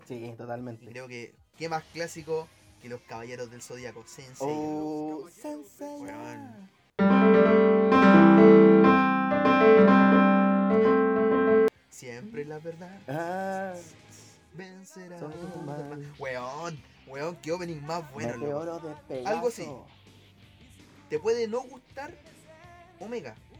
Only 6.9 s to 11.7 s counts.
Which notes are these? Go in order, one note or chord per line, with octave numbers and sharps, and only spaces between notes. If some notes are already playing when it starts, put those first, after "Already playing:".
G3
C4
A3
G3
A3
C4
G3
E3
A3
C4
D4
C4
A3
G3
C4
D4
C4
A3
C4
A3
C4
A3